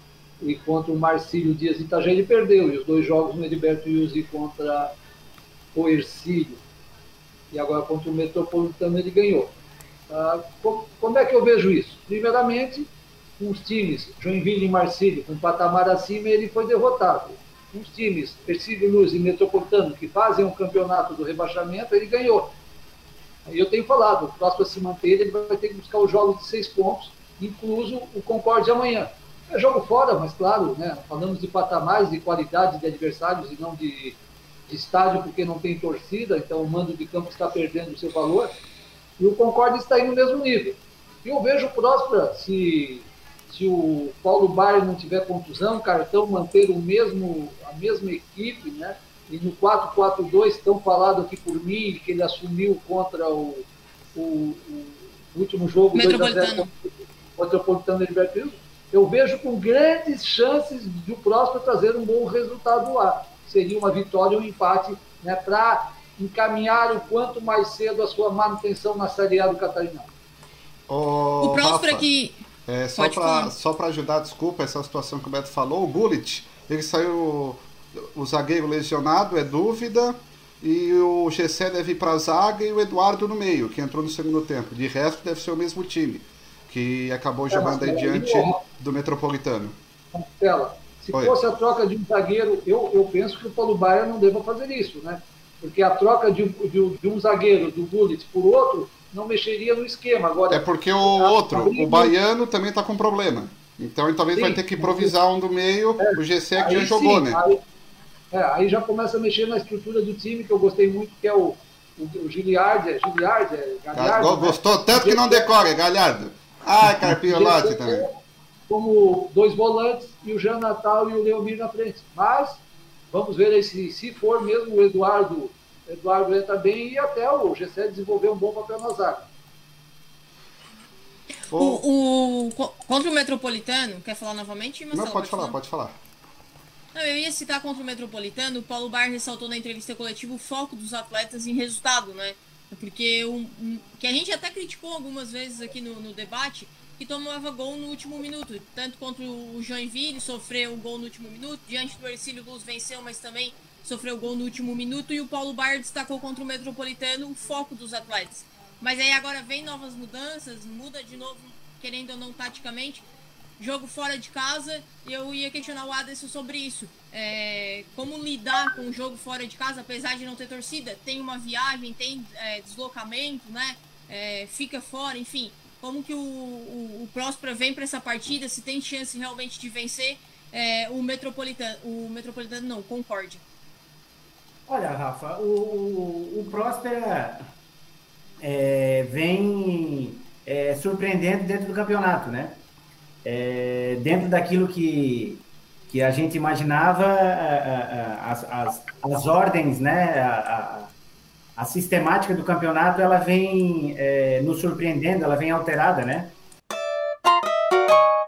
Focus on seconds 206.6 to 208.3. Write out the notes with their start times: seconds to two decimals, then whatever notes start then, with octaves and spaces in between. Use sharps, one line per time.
206.70 D5 E5
207.24 F4 F5 A#5 C6
207.43 D#5 E5
207.71 F#4 A#4 D5 F5
207.88 D#5 G#5 A5 C#6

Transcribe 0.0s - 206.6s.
e contra o Marcílio Dias de Itajaí, ele perdeu. E os dois jogos no Heriberto Yuzi contra o Ercílio e agora contra o Metropolitano ele ganhou. Ah, como, é que eu vejo isso? Primeiramente, os times, Joinville e Marcílio, com um patamar acima, ele foi derrotado uns times, Ercílio Luz e Metropolitano, que fazem um campeonato do rebaixamento, ele ganhou. Eu tenho falado, o próximo a se manter, ele vai ter que buscar os jogos de seis pontos, incluso o Concorde amanhã. É jogo fora, mas claro, né? Falamos de patamares, de qualidade de adversários e não de, de estádio, porque não tem torcida, então o mando de campo está perdendo o seu valor. E o Concorde está aí no mesmo nível. E eu vejo Próspera, se, se o Paulo Baier não tiver contusão, cartão, manter o mesmo, a mesma equipe, né? E no 4-4-2, tão falado aqui por mim, que ele assumiu contra o, o, o último jogo 2x0 contra o Metropolitano Heriberto Wilson, eu vejo com grandes chances de o Próspero trazer um bom resultado lá. Seria uma vitória, um empate, né, para encaminhar o quanto mais cedo a sua manutenção na Série A do Catarinense. o Próspero aqui. É, só para ajudar, desculpa, essa situação que o Beto falou, o Bullet, ele saiu, o zagueiro lesionado, é dúvida, e o Gessé deve ir para a zaga e o Eduardo no meio, que entrou no segundo tempo. De resto, deve ser o mesmo time, que acabou jogando aí diante do Metropolitano. Marcela, se Oi. fosse a troca de um zagueiro, eu, eu penso que o Paulo Baia não deva fazer isso, né? Porque a troca de, de, de um zagueiro, do Gullit, por outro, não mexeria no esquema. Agora, é porque o outro, o baiano, também está com problema. Então ele talvez sim, vai ter que improvisar um do meio, é, o GC que já jogou, sim, né? Aí, é, aí já começa a mexer na estrutura do time, que eu gostei muito, que é o, o, o Giliard, é Giliard, é Galhardo. Né? Gostou né? tanto que não decora, é Galhardo. Ah, Carpiolati também. Como dois volantes e o Jean Natal e o Leomir na frente. Mas vamos ver aí se, se for mesmo o Eduardo Eduardo entra bem e até o GC desenvolveu um bom papel na zaga. O, o, contra o Metropolitano, quer falar novamente? Marcelo, Não, pode, pode falar, falar, pode falar. Não, eu ia citar contra o Metropolitano, o Paulo Bar ressaltou na entrevista coletiva o foco dos atletas em resultado, né? Porque o, um, que a gente até criticou algumas vezes aqui no, no debate, que tomava gol no último minuto. Tanto contra o Joinville, sofreu um gol no último minuto, diante do Ercílio Luz venceu, mas também sofreu gol no último minuto e o Paulo Baier destacou contra o Metropolitano o foco dos atletas. Mas aí agora vem novas mudanças, muda de novo, querendo ou não, taticamente. Jogo fora de casa, e eu ia questionar o Aderson sobre isso. É, como lidar com o jogo fora de casa, apesar de não ter torcida? Tem uma viagem, tem é, deslocamento, né? É, fica fora, enfim. Como que o, o, o Próspera vem para essa partida? Se tem chance realmente de vencer é, o Metropolitano, o Metropolitano não, Concórdia. Olha, Rafa, o, o, o Próspera é, vem é, surpreendendo dentro do campeonato, né? É, dentro daquilo que, que a gente imaginava, as, as, as ordens, né? A, a, a, sistemática do campeonato, ela vem é, nos surpreendendo, ela vem alterada, né?